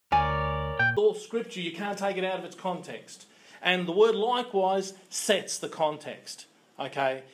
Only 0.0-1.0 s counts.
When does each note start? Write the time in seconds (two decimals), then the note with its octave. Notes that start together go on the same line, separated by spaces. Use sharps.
0.12 D2 A#4 C#5 D5 G#5
0.79 A#2 G5